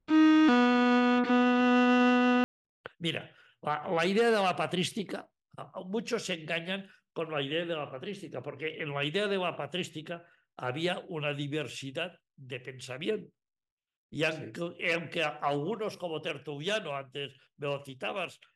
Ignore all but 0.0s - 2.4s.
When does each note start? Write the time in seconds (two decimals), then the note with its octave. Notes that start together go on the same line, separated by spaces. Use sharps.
0.11 D#4
0.48 B3
1.26 B3